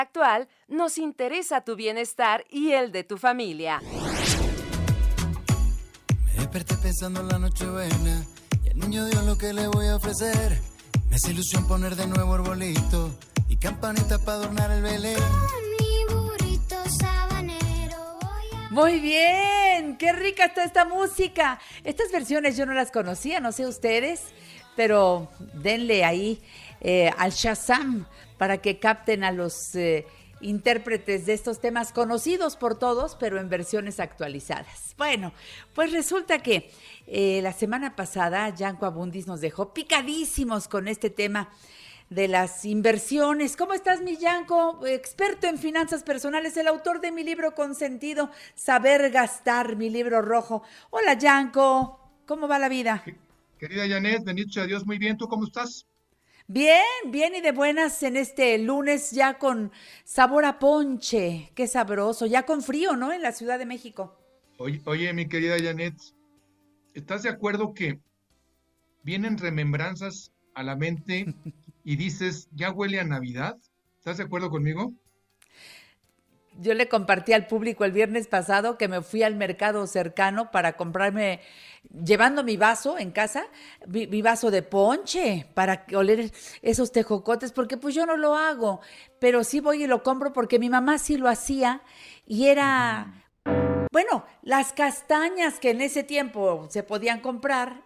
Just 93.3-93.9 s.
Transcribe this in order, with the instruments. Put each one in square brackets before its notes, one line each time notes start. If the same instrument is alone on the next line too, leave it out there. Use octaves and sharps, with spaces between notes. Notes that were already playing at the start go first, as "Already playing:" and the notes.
[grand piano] F#2 C#3 G3 B3 D4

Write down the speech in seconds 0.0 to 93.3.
Actual nos interesa tu bienestar y el de tu familia. Me desperté pensando en la noche buena y el niño dio lo que le voy a ofrecer. Me hace ilusión poner de nuevo arbolito y campanitas para adornar el Belén. Muy bien, qué rica está esta música. Estas versiones yo no las conocía, no sé ustedes, pero denle ahí eh, al Shazam para que capten a los eh, intérpretes de estos temas conocidos por todos, pero en versiones actualizadas. Bueno, pues resulta que eh, la semana pasada Yanko Abundis nos dejó picadísimos con este tema de las inversiones. ¿Cómo estás, mi Yanko? Experto en finanzas personales, el autor de mi libro consentido, Saber Gastar, mi libro rojo. Hola, Yanko. ¿Cómo va la vida? Querida Janet, bendito a Dios, muy bien. ¿Tú cómo estás? Bien, bien y de buenas en este lunes ya con sabor a ponche. Qué sabroso, ya con frío, ¿no? En la Ciudad de México. Oye, oye mi querida Janet, ¿estás de acuerdo que vienen remembranzas a la mente y dices, ya huele a Navidad. ¿Estás de acuerdo conmigo? Yo le compartí al público el viernes pasado que me fui al mercado cercano para comprarme, llevando mi vaso en casa, mi, vaso de ponche para oler esos tejocotes, porque pues yo no lo hago, pero sí voy y lo compro porque mi mamá sí lo hacía y era,